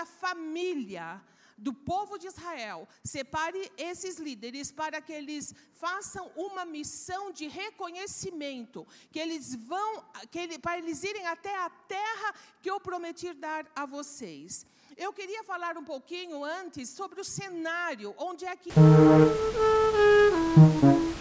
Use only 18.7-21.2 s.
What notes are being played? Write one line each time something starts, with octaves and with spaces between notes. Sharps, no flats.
D#3 A4
B4
A4
A4
G#4
F#4
E4
D#3
D#4
C#3 E4